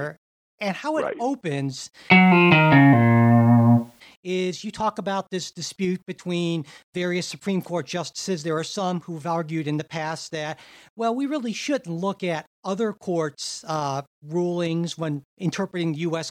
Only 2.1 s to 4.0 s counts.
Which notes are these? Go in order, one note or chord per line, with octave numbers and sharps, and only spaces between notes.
F#3
F3
D#3
C#3
A#2